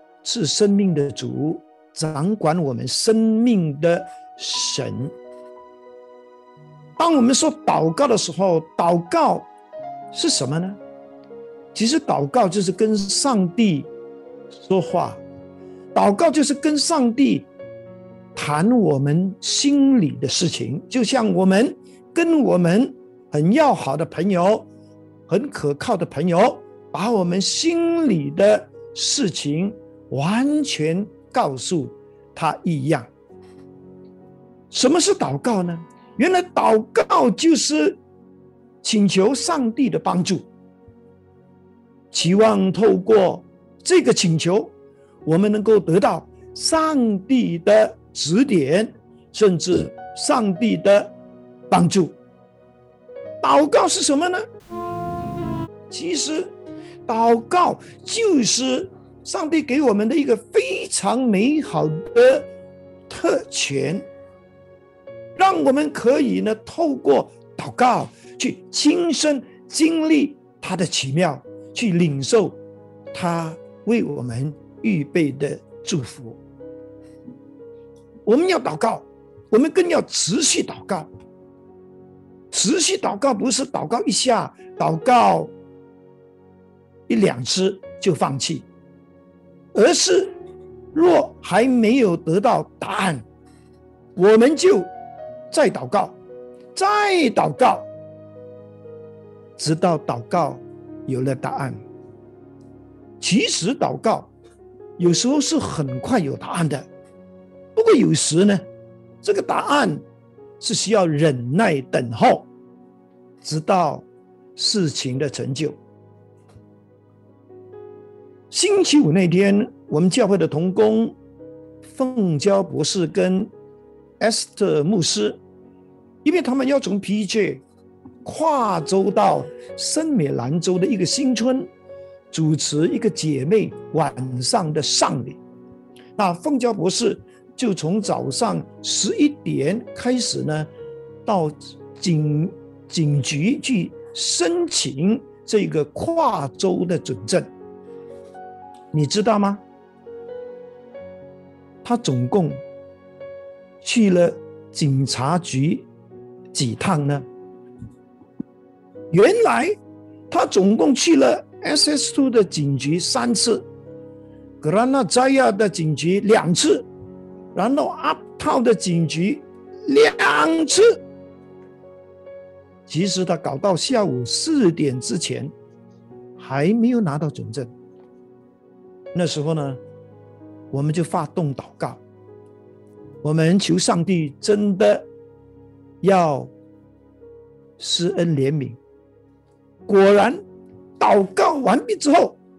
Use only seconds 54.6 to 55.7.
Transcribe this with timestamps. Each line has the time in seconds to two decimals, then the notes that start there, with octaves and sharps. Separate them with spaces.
54.70 A2 F4
54.88 E3
55.05 C#2
55.23 C#3
55.37 F4
55.42 A1 E4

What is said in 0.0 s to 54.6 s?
是生命的主，掌管我们生命的神。当我们说祷告的时候，祷告是什么呢？其实祷告就是跟上帝说话，祷告就是跟上帝谈我们心里的事情，就像我们。跟我们很要好的朋友、很可靠的朋友，把我们心里的事情完全告诉他一样。什么是祷告呢？原来祷告就是请求上帝的帮助，期望透过这个请求，我们能够得到上帝的指点，甚至上帝的。帮助，祷告是什么呢？